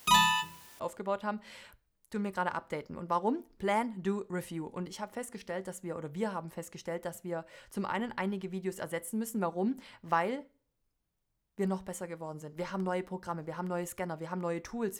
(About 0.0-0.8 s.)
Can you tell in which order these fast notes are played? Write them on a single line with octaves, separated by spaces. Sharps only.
D#6 B5 A5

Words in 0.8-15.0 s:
aufgebaut haben, tun mir gerade updaten. Und warum? Plan, do, review. Und ich habe festgestellt, dass wir, oder wir haben festgestellt, dass wir zum einen einige Videos ersetzen müssen. Warum? Weil wir noch besser geworden sind. Wir haben neue Programme, wir haben neue Scanner, wir haben neue Tools.